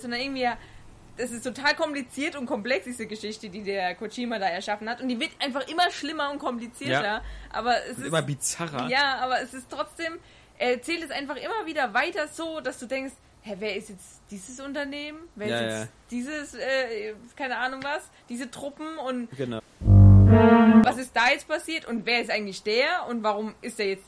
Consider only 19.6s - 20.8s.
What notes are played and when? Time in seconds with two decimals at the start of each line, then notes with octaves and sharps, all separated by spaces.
19.83 G1
20.31 A3 A#3